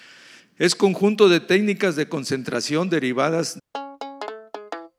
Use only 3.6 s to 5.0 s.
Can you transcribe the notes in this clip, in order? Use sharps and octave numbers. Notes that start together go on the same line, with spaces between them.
C#4
C#4
G#3
A3
G#3
E3